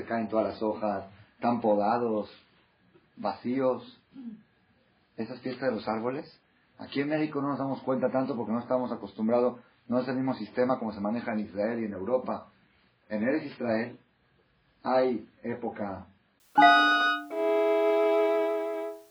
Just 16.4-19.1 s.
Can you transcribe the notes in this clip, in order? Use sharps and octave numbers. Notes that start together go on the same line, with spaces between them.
D4 F5 D#6 F#6
E4 G#4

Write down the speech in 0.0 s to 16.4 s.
caen todas las hojas. Están podados, vacíos. Esas fiestas de los árboles. Aquí en México no nos damos cuenta tanto porque no estamos acostumbrados. No es el mismo sistema como se maneja en Israel y en Europa. En Eres Israel hay época,